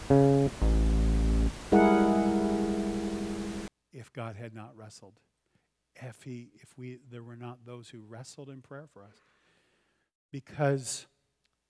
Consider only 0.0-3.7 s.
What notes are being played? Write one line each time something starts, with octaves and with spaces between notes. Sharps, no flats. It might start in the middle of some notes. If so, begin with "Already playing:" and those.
C#3
A1
G3 G#3 E4 G#4 A#4 F#5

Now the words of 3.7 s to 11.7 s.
if God had not wrestled? If, he, if we, there were not those who wrestled in prayer for us? Because